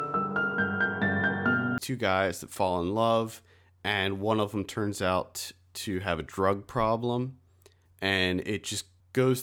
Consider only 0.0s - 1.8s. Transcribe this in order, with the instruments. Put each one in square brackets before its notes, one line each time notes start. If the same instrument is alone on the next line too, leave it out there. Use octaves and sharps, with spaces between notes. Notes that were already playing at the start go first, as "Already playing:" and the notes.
Already playing: [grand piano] D3 E6
G3 E6
F6
G2 G6
G6
G2 A6
G6
B2 F6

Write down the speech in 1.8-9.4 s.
two guys that fall in love, and one of them turns out to have a drug problem, and it just goes